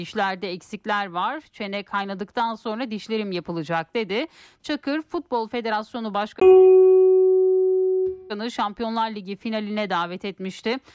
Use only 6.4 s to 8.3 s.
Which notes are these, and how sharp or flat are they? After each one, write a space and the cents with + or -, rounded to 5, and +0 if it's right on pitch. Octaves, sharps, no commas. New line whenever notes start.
F#4 +20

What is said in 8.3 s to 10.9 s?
Şampiyonlar Ligi finaline davet etmişti.